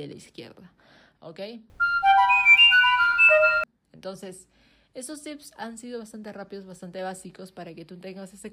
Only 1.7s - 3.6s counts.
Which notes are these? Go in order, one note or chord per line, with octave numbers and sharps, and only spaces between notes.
F6
G5
B5
D#7
D7
F7
F#6
B5
F6
E7
D#5
F6